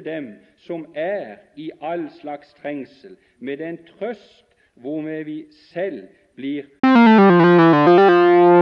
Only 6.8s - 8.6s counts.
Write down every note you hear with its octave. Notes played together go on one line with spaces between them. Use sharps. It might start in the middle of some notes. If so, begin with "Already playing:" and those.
C4
A#3
A3
G3
F3
E3
F3
E3
D3
F3
G3
F3